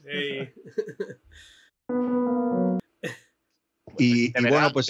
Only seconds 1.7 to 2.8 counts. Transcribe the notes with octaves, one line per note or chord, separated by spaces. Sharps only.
B3
B3
A#3
F#3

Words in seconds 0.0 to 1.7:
Sí.